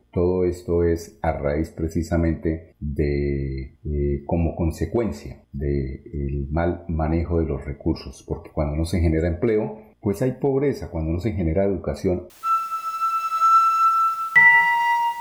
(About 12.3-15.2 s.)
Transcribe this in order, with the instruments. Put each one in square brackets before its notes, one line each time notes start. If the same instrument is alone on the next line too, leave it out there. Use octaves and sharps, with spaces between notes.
[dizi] E6
[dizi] A#5 [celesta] B6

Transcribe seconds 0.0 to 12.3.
todo esto es a raíz precisamente de, eh, como consecuencia del mal manejo de los recursos, porque cuando no se genera empleo, pues hay pobreza, cuando no se genera educación